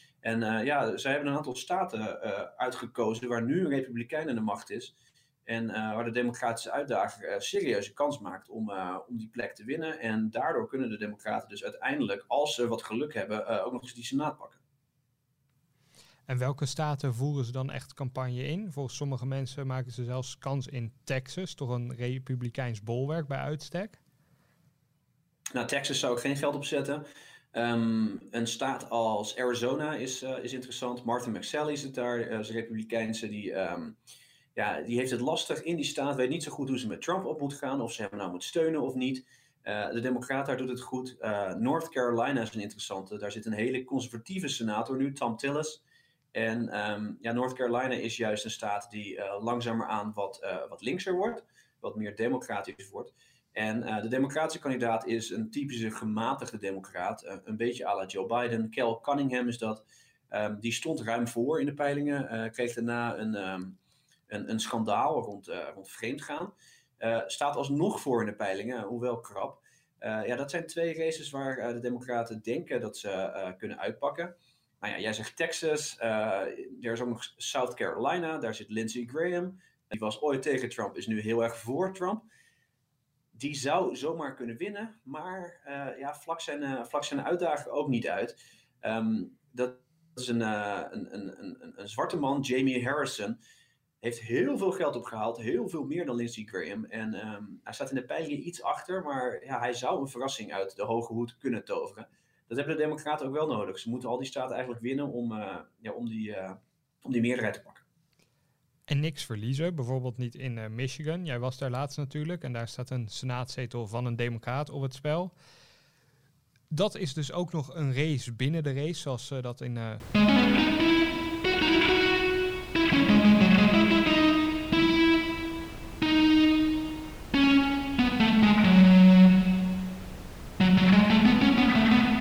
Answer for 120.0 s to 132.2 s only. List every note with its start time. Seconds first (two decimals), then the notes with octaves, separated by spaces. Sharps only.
120.15 G#3
120.29 C#4
120.36 B3
120.58 D#4
120.80 E4
121.45 F#4
121.62 D#4
121.68 E4
121.89 F#4
122.76 E4
122.93 C#4
123.09 G#3
123.25 G#3
123.41 F#3
123.58 G#3
123.74 E4
123.91 E4
124.07 D#4
124.73 E4
126.03 D#4
127.34 C#4
127.99 B3
128.20 A3
128.43 G#3
128.65 F#3
130.61 F#3
130.78 F#3
130.93 G#3
131.10 A3
131.26 B3
131.42 C#4
131.58 B3
131.75 A3
131.92 B3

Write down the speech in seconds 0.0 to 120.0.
En uh, ja, zij hebben een aantal staten uh, uitgekozen waar nu een republikein in de macht is. En uh, waar de democratische uitdager serieuze kans maakt om, om die plek te winnen. En daardoor kunnen de democraten dus uiteindelijk, als ze wat geluk hebben, ook nog eens die senaat pakken. En welke staten voeren ze dan echt campagne in? Volgens sommige mensen maken ze zelfs kans in Texas, toch een republikeins bolwerk bij uitstek. Nou, Texas zou ik geen geld opzetten. Um, een staat als Arizona is, uh, is interessant. Martin McSally zit daar, uh, is republikeinse. Die, um, ja, die heeft het lastig in die staat. Weet niet zo goed hoe ze met Trump op moet gaan. Of ze hem nou moet steunen of niet. Uh, de Democrat daar doet het goed. North Carolina is een interessante. Daar zit een hele conservatieve senator nu, Tom Tillis. En um, ja, North Carolina is juist een staat die langzameraan wat, wat linkser wordt. Wat meer democratisch wordt. En uh, de democratische kandidaat is een typische gematigde democraat. Uh, een beetje à la Joe Biden. Kel Cunningham is dat. Um, die stond ruim voor in de peilingen. Uh, kreeg daarna een, um, een, een, schandaal rond, rond vreemdgaan. staat alsnog voor in de peilingen, hoewel krap. ja, dat zijn twee races waar de democraten denken dat ze kunnen uitpakken. Nou ja, jij zegt Texas. er is ook nog South Carolina. Daar zit Lindsey Graham. Die was ooit tegen Trump, is nu heel erg voor Trump die zou zomaar kunnen winnen, maar uh, ja, vlak zijn, uh, vlak zijn ook niet uit. Um, dat is een, uh, een, een, een, een, zwarte man, Jamie Harrison, heeft heel veel geld opgehaald, heel veel meer dan Lindsey Graham. En um, hij staat in de peilingen iets achter, maar ja, hij zou een verrassing uit de hoge hoed kunnen toveren. Dat hebben de Democraten ook wel nodig. Ze moeten al die staten eigenlijk winnen om, ja, om, die, om die meerderheid te pakken en niks verliezen. Bijvoorbeeld niet in uh, Michigan. Jij was daar laatst natuurlijk en daar staat een senaatzetel van een democraat op het spel. Dat is dus ook nog een race binnen de race, zoals ze dat in, uh,